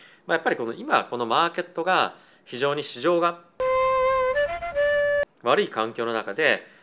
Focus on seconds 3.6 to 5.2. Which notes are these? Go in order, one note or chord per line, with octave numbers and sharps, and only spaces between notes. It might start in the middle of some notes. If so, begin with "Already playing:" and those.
Already playing: C5
D5
F5
F5
D5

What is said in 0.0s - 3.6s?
まあ、やっぱりこの今このマーケットが非常に市場が